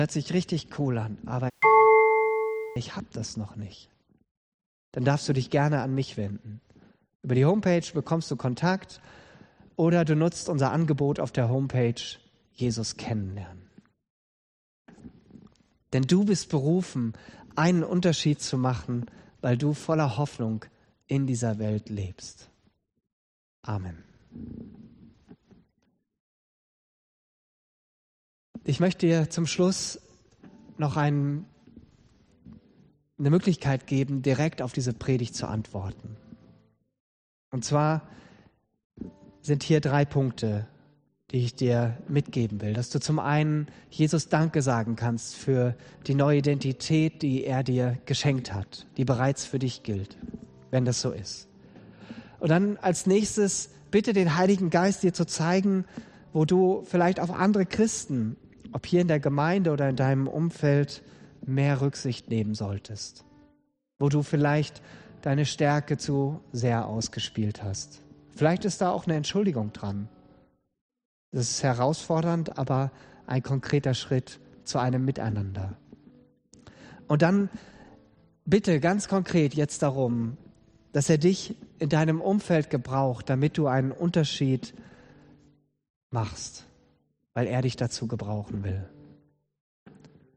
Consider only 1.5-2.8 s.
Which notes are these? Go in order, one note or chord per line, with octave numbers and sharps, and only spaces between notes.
A4 A5 C#6 C7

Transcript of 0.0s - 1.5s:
hört sich richtig cool an, aber